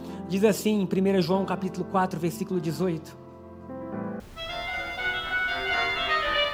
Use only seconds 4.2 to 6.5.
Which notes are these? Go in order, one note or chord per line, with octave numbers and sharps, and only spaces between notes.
E5
E2 F5
F#5
C#3 E3 F5
B2 F#5
E5
G3 C4
F#5
C3 F5
F#5
D#3 G3 F5
C3 E5
D#5
E3 A3 D5
D5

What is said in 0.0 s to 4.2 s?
Diz assim em 1 João capítulo 4, versículo 18.